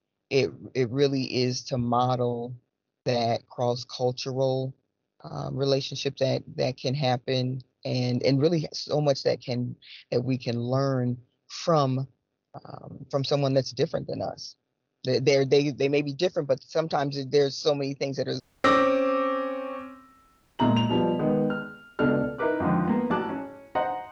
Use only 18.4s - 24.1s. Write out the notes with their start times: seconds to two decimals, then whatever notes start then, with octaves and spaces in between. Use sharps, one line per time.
18.64 C4 C#4 D6 E6 A#6
20.59 A#2 G#3 E5 A#5 F#7
20.77 F7
20.89 B2 F3 G3
21.19 D#3 G#3 B3
21.50 F6
21.99 C#2 B2 B3 D4 A4 F6
22.38 D#4 E4 A#4 B4 D6 F#6
22.60 F2 G#2 D3 D#3 F3
22.87 A#3 B3
23.10 A1 F#3 G#4 A5 D6 F#6
23.29 C#4
23.75 C5 D#5 F#5 A#5